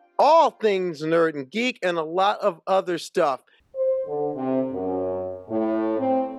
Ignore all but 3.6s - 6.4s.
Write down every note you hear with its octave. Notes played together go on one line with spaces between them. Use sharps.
C5
D3
C3
F#2
A2
C4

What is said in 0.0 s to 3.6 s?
all things nerd and geek, and a lot of other stuff.